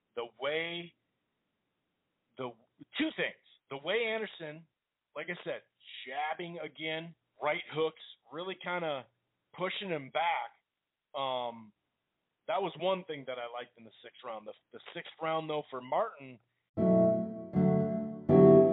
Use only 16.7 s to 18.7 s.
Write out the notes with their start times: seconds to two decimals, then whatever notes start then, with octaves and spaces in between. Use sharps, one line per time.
16.77 B2 F#3 A3 C4 E4
17.53 D3 F#3 A3
18.29 D3 F#3 B3 E4 G4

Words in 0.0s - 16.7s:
the way, the two things, the way Anderson, like I said, jabbing again, right hooks, really kind of pushing him back. Um, that was one thing that I liked in the sixth round. The, the sixth round, though, for Martin,